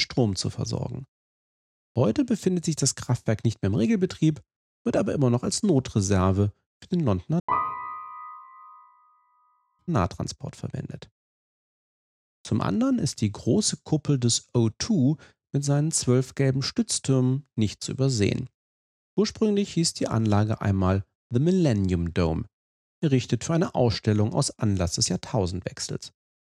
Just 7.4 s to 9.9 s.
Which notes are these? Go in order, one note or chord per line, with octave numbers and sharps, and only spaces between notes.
B5 C6 D6 D#6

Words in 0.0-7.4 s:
Strom zu versorgen. Heute befindet sich das Kraftwerk nicht mehr im Regelbetrieb, wird aber immer noch als Notreserve für den Londoner